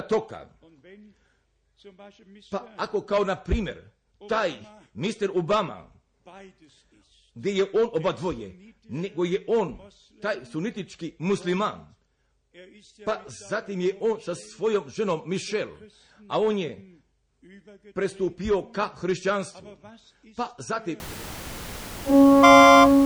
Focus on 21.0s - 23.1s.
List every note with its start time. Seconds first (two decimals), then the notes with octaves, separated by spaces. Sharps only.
22.08 C#4
22.43 F5 C6 D6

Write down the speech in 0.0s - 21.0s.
toka. Pa ako kao na primjer taj mister Obama, gdje je on oba dvoje, nego je on taj sunitički musliman, pa zatim je on sa svojom ženom Michelle, a on je prestupio ka hrišćanstvu. Pa zatim,